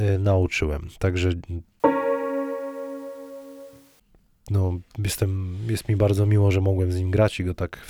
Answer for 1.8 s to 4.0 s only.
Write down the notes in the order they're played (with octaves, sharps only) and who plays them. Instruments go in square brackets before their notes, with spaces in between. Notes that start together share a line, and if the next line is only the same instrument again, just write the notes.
[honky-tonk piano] C#4 A#4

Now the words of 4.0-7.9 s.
no, jestem, jest mi bardzo miło, że mogłem z nim grać i go tak w